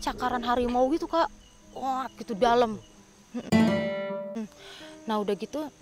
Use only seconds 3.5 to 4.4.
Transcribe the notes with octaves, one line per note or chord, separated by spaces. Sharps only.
A3
D#4
G3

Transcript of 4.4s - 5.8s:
Nah udah gitu